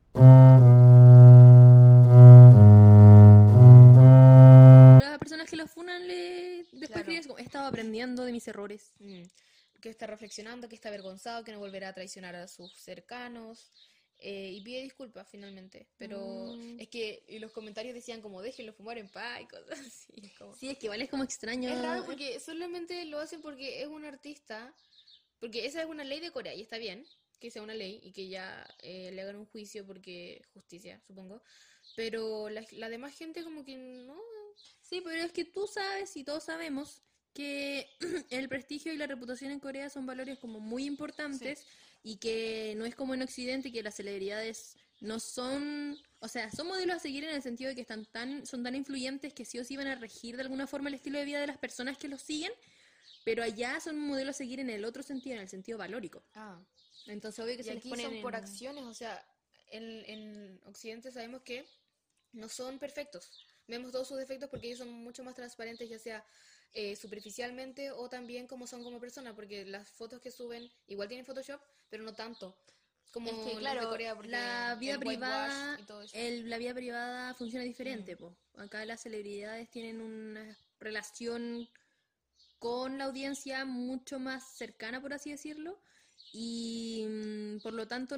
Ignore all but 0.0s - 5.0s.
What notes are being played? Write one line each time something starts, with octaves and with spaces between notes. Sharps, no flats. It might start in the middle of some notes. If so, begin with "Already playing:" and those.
C3
B2
B2
G#2
B2
C3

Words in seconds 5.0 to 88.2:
las personas que lo funan le... después Claro. como, he estado aprendiendo de mis errores. Mm, que está reflexionando, que está avergonzado, que no volverá a traicionar a sus cercanos. Eh, y pide disculpas finalmente. Pero Mm. es que y los comentarios decían como déjenlo fumar en paz y cosas así. como- Sí, es que igual es como extraño. Es raro porque solamente lo hacen porque es un artista, porque esa es una ley de Corea y está bien que sea una ley y que ya eh, le hagan un juicio porque justicia, supongo. Pero la, la demás gente como que no. Sí, pero es que tú sabes y todos sabemos que el prestigio y la reputación en Corea son valores como muy importantes y que no es como en Occidente que las celebridades no son, o sea, son modelos a seguir en el sentido de que están tan, son tan influyentes que sí o sí van a regir de alguna forma el estilo de vida de las personas que los siguen, pero allá son modelos a seguir en el otro sentido, en el sentido valórico. Ah. Entonces, obvio que Y se les aquí ponen son por en- acciones, o sea, en, en Occidente sabemos que no son perfectos. Vemos todos sus defectos porque ellos son mucho más transparentes, ya sea eh, superficialmente o también como son como personas, porque las fotos que suben igual tienen Photoshop, pero no tanto. Como Es que, de Corea, la vida privada, y todo eso. el- la vida privada funciona diferente, Mm. po. Acá las celebridades tienen una relación con la audiencia mucho más cercana, por así decirlo, y mm, por lo tanto